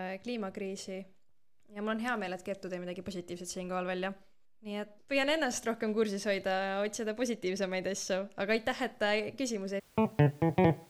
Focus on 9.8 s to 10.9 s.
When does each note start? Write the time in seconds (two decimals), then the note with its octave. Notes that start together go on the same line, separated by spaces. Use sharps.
9.98 A3
10.19 D3
10.42 E3
10.58 F#3
10.64 E3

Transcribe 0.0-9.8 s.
kliimakriisi ja mul on hea meel, et Kertu tõi midagi positiivset siinkohal välja nii et püüan ennast rohkem kursis hoida, otsida positiivsemaid asju, aga aitäh, et küsimuse